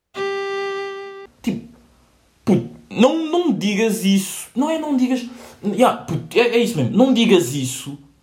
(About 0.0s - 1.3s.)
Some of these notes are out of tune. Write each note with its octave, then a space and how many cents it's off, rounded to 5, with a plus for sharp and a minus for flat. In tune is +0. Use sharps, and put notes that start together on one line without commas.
G4 +10